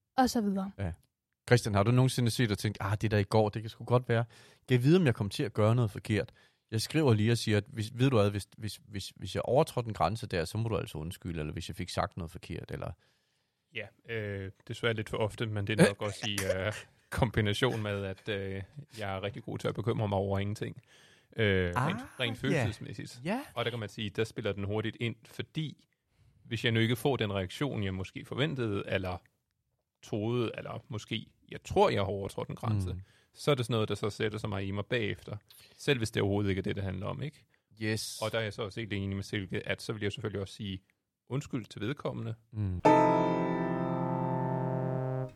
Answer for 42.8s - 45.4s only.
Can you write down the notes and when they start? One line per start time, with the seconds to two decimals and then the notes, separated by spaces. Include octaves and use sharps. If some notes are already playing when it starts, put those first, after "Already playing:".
42.85 C3 E3 F3 D#4 E4 A4